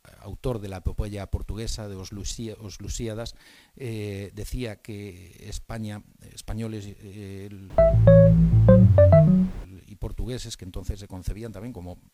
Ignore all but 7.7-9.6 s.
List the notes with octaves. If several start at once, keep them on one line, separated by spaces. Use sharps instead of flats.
A1 E5
A2
E3 C#5
A1
A1
A2
F#3 C5
F#2
F#2 D5
D#3 E5
F#3